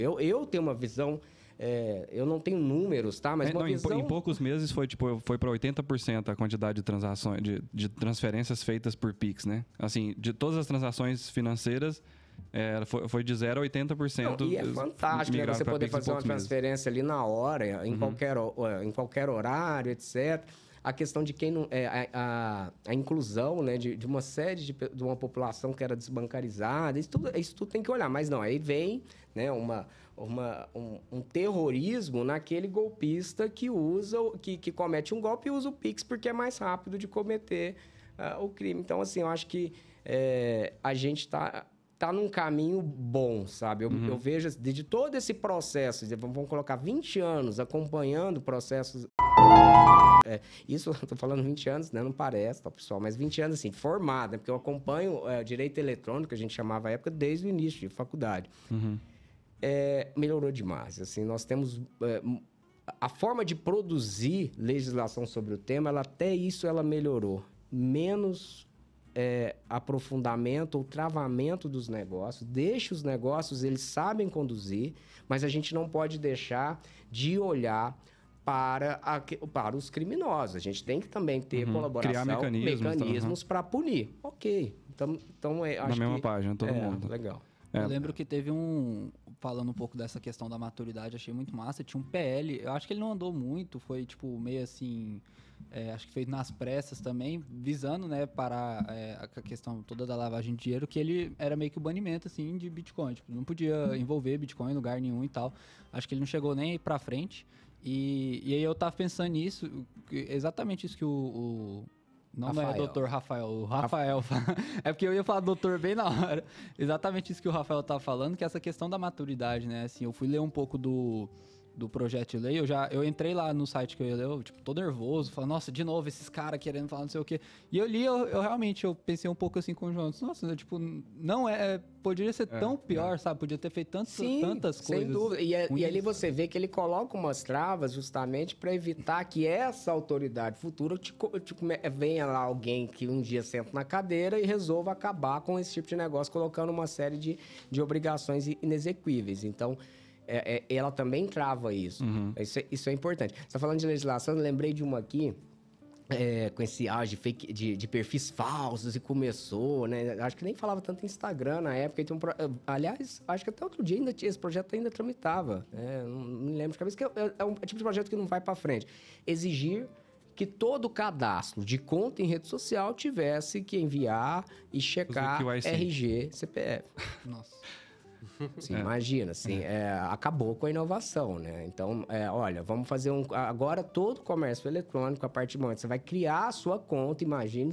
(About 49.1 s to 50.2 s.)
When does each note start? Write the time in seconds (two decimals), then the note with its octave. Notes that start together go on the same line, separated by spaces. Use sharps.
49.19 B5
49.37 C3 E3 A3 C4 A5
49.50 F5
49.56 G#5
49.74 B5
49.87 D6
49.99 B5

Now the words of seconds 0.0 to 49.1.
Eu, eu tenho uma visão. É, eu não tenho números, tá? Mas é, não, visão... em, poucos meses foi tipo foi para 80% a quantidade de transações de, de transferências feitas por Pix, né? Assim, de todas as transações financeiras, é, foi, foi de 0 a 80%. Não, e é fantástico né? você poder fazer uma transferência ali na hora, em, uhum. qualquer, em qualquer horário, etc. A questão de quem não. É, a, a, a inclusão né, de, de uma série de, de uma população que era desbancarizada, isso tudo, isso tudo tem que olhar. Mas não, aí vem né, uma, uma, um, um terrorismo naquele golpista que usa, que, que comete um golpe e usa o Pix porque é mais rápido de cometer uh, o crime. Então, assim, eu acho que é, a gente está tá num caminho bom, sabe? Eu, uhum. eu vejo de todo esse processo, vamos colocar 20 anos acompanhando processos.